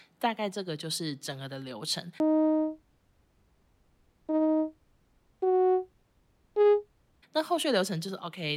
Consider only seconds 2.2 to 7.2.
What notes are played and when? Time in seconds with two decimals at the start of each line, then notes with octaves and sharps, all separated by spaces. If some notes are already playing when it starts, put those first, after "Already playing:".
Already playing: D#4
4.29 D#4
5.43 F#4
6.57 G#4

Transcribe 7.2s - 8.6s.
那后续流程就是 OK。